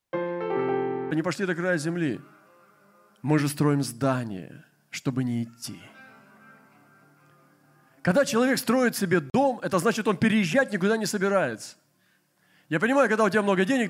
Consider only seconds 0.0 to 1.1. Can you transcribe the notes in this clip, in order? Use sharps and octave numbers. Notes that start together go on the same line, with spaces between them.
F3 C5
A4
G4
C3 A4
G4